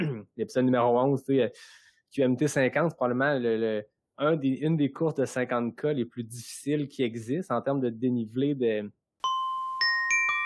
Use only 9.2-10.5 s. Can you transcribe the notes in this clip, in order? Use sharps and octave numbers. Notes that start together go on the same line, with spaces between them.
C6
A#6
D7
D6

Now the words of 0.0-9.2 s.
l'épisode numéro 11, tu sais, euh, QMT 50, c'est probablement le, le- un des, une des courses de 50K les plus difficiles qui existent en termes de dénivelé, de,